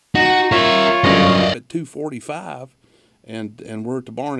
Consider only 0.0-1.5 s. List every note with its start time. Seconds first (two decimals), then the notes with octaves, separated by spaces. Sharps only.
0.15 D#4 F#4
0.52 F4 A#4 C#5 E5
1.04 G1 F#2 D5 D#5 A#6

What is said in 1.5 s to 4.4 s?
at two forty-five, and and we're at the barn